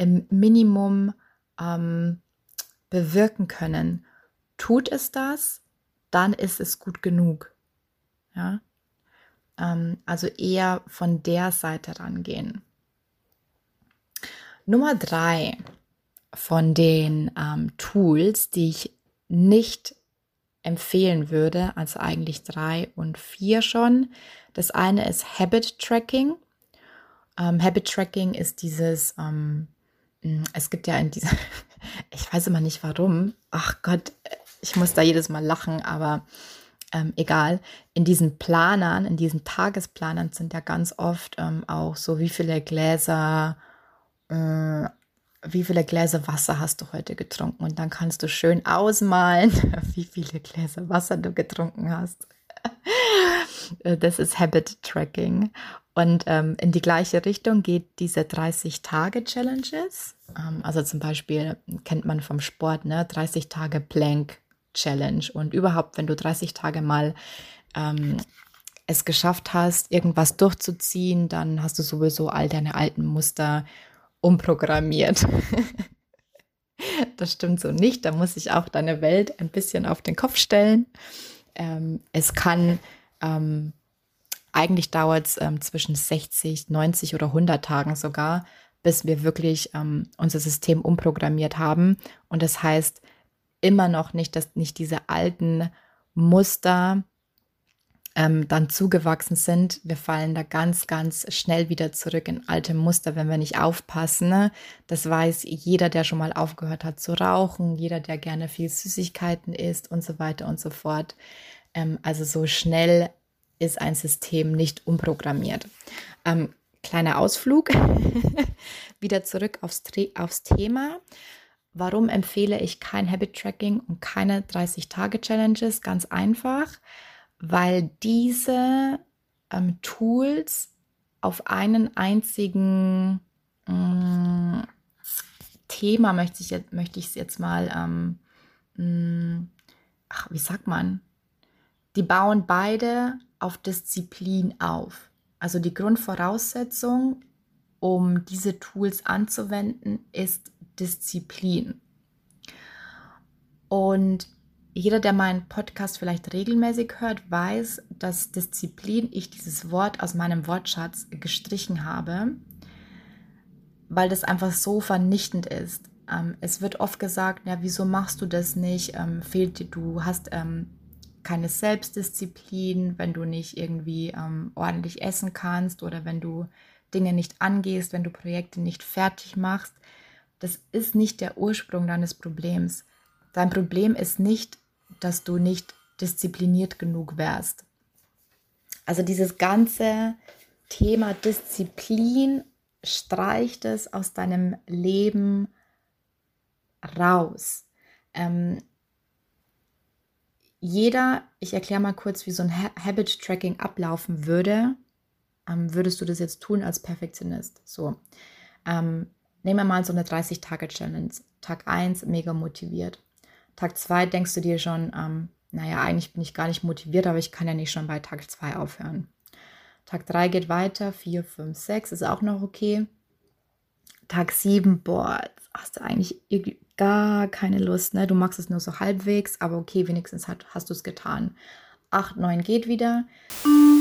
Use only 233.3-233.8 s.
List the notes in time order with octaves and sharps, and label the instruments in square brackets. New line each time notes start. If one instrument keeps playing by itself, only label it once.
[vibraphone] D4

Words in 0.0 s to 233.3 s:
im Minimum ähm, bewirken können. Tut es das, dann ist es gut genug. Ja? Ähm, also eher von der Seite rangehen. Nummer drei von den ähm, Tools, die ich nicht empfehlen würde, also eigentlich drei und vier schon. Das eine ist Habit Tracking. Ähm, Habit Tracking ist dieses, ähm, es gibt ja in dieser, ich weiß immer nicht warum, ach Gott, ich muss da jedes Mal lachen, aber ähm, egal. In diesen Planern, in diesen Tagesplanern sind ja ganz oft ähm, auch so, wie viele Gläser äh, wie viele Gläser Wasser hast du heute getrunken? Und dann kannst du schön ausmalen, wie viele Gläser Wasser du getrunken hast. Das ist Habit Tracking. Und ähm, in die gleiche Richtung geht diese 30-Tage-Challenges. Ähm, also zum Beispiel kennt man vom Sport, ne? 30 Tage Plank Challenge. Und überhaupt, wenn du 30 Tage mal ähm, es geschafft hast, irgendwas durchzuziehen, dann hast du sowieso all deine alten Muster umprogrammiert. das stimmt so nicht. Da muss ich auch deine Welt ein bisschen auf den Kopf stellen. Ähm, es kann, ähm, eigentlich dauert es ähm, zwischen 60, 90 oder 100 Tagen sogar, bis wir wirklich ähm, unser System umprogrammiert haben. Und das heißt immer noch nicht, dass nicht diese alten Muster ähm, dann zugewachsen sind. Wir fallen da ganz, ganz schnell wieder zurück in alte Muster, wenn wir nicht aufpassen. Ne? Das weiß jeder, der schon mal aufgehört hat zu rauchen, jeder, der gerne viel Süßigkeiten isst und so weiter und so fort. Ähm, also so schnell ist ein System nicht umprogrammiert. Ähm, kleiner Ausflug, wieder zurück aufs, aufs Thema. Warum empfehle ich kein Habit Tracking und keine 30-Tage-Challenges? Ganz einfach weil diese ähm, Tools auf einen einzigen äh, Thema möchte ich jetzt, möchte ich es jetzt mal, ähm, mh, mm, ach, wie sagt man? Die bauen beide auf Disziplin auf. Also die Grundvoraussetzung, um diese Tools anzuwenden, ist Disziplin. Und jeder, der meinen Podcast vielleicht regelmäßig hört, weiß, dass Disziplin ich dieses Wort aus meinem Wortschatz gestrichen habe, weil das einfach so vernichtend ist. Ähm, es wird oft gesagt, ja, wieso machst du das nicht? Ähm, fehlt dir, du hast ähm, keine Selbstdisziplin, wenn du nicht irgendwie ähm, ordentlich essen kannst oder wenn du Dinge nicht angehst, wenn du Projekte nicht fertig machst. Das ist nicht der Ursprung deines Problems. Dein Problem ist nicht, dass du nicht diszipliniert genug wärst. Also dieses ganze Thema Disziplin streicht es aus deinem Leben raus. Ähm, jeder, ich erkläre mal kurz, wie so ein Habit Tracking ablaufen würde. Ähm, würdest du das jetzt tun als Perfektionist? So, ähm, nehmen wir mal so eine 30-Tage-Challenge. Tag 1, mega motiviert. Tag 2 denkst du dir schon, ähm, naja, eigentlich bin ich gar nicht motiviert, aber ich kann ja nicht schon bei Tag 2 aufhören. Tag 3 geht weiter, 4, 5, 6 ist auch noch okay. Tag 7, boah, hast du eigentlich gar keine Lust, ne? Du machst es nur so halbwegs, aber okay, wenigstens hat, hast du es getan. 8, 9 geht wieder.